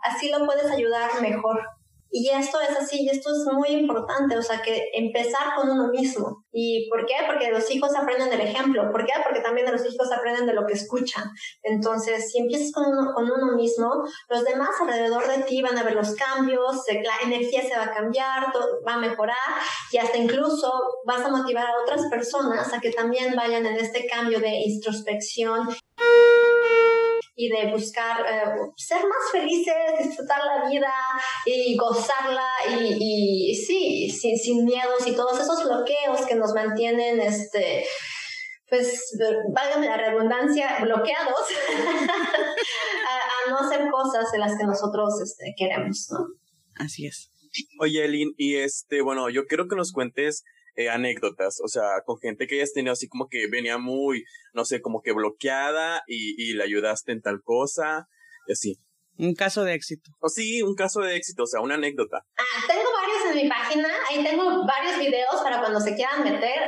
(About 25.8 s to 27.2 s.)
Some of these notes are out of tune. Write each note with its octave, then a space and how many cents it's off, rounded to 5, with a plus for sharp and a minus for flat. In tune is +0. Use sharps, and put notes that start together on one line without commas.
A#4 +30
A#4 -30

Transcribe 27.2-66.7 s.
y de buscar eh, ser más felices, disfrutar la vida y gozarla y y sí, sin, sin miedos y todos esos bloqueos que nos mantienen, este, pues, válgame la redundancia, bloqueados a, no hacer cosas de las que nosotros este, queremos, ¿no? Así es. Oye, Elin, y este, bueno, yo quiero que nos cuentes eh, anécdotas, o sea, con gente que hayas tenido así como que venía muy, no sé, como que bloqueada y, y le ayudaste en tal cosa, y así. Un caso de éxito. O sí, un caso de éxito, o sea, una anécdota. Ah, tengo varios en mi página, ahí tengo varios videos para cuando se quieran meter,